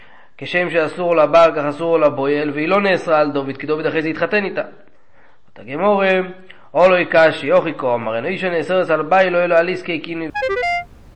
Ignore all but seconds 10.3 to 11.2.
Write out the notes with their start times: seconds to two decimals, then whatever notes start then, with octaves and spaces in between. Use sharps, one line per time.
10.35 G#5
10.42 C5
10.49 G4
10.56 B4
10.63 F5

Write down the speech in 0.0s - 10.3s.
כשם שאסור לבעל כך אסור לבויל, והיא לא נאסרה על דוד, כי דוד אחרי זה התחתן איתה. תגמור, או לא יקשי, או חיכו, אמר, אינו איש הנאסרס על ביי לא אלו אליסקי קינוי